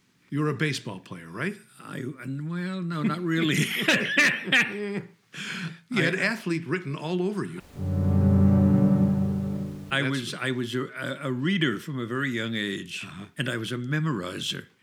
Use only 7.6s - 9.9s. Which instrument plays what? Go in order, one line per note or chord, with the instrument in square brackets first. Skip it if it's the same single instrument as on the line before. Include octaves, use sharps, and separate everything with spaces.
[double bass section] F#2 B2 D3 F#3 G3